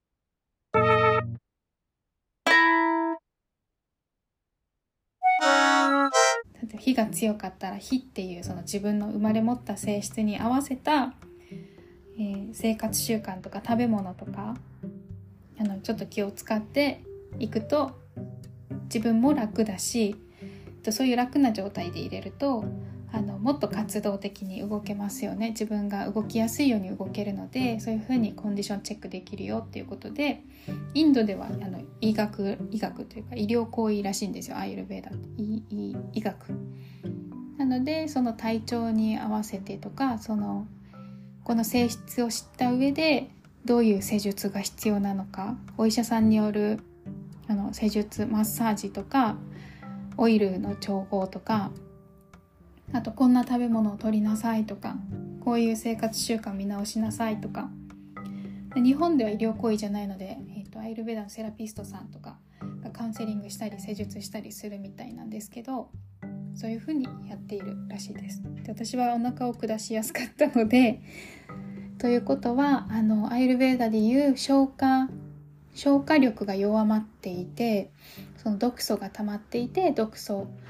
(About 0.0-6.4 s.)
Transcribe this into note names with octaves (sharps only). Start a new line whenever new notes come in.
F#2 A#2 A4 D#5
E4 A#5
F#5
C#4 D#4 F#5 E6
A#4 C5 E5 G5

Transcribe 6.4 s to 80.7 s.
火が強かったら火っていうその自分の生まれ持った性質に合わせた、えー、生活習慣とか食べ物とかあのちょっと気を使っていくと自分も楽だしそういう楽な状態で入れるとあのもっと活動的に動けますよね。自分が動きやすいように動けるのでそういうふうにコンディションチェックできるよっていうことでインドではあの医学医学というか医療行為らしいんですよ。アイルベーダ。医医医学。なのでその体調に合わせてとかそのこの性質を知った上でどういう施術が必要なのかお医者さんによるあの施術マッサージとかオイルの調合とかあとこんな食べ物を取りなさいとかこういう生活習慣見直しなさいとか。日本では医療行為じゃないので、えーと、アイルベダのセラピストさんとかがカウンセリングしたり施術したりするみたいなんですけどそういうふうにやっているらしいです。で私はお腹を下しやすかったのでということはあのアイルベーダでいう消化消化力が弱まっていてその毒素が溜まっていて毒素